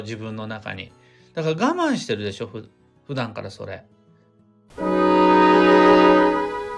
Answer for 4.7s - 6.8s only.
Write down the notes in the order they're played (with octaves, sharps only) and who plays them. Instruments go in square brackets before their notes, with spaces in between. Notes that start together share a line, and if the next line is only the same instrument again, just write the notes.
[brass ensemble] F#3 C#4 D#4 [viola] G#4 B4